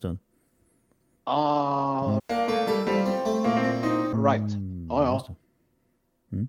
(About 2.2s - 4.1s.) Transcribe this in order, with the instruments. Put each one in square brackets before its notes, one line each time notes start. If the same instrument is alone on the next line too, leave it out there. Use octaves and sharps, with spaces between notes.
[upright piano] A#3 [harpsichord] D4
[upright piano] A3 [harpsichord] A#3
[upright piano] G3 [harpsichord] A4
[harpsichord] F3 [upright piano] G3
[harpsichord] C4
A3
[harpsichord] A#2 [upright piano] A#3
[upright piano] C4
[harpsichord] A#2
[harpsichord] C4 [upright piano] D#4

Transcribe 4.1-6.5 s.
right. Ja, Mm,